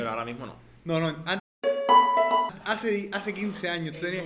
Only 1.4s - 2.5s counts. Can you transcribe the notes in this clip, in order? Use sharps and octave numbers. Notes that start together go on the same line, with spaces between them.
C#5
B5
E5
B5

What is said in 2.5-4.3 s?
hace, hace 15 años tú En tenías...